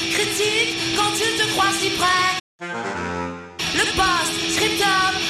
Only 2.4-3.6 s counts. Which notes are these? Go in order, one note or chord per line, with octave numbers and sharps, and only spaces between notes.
F3
A#2
G2
F2